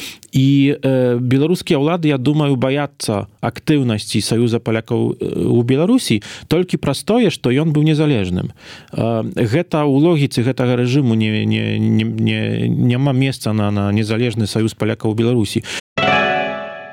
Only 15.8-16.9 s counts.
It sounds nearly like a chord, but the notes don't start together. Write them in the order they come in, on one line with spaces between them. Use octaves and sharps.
E5 F#5 D5 G#5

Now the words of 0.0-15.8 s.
і э, беларускія ўлады я думаю баяцца актыўнасці саюза палякаў у беларусі толькі праз тое што ён быў незалежным э, гэта ў логіцы гэтага рэжыму не, не, не, не няма месца на на незалежны саюз палякаў беларусі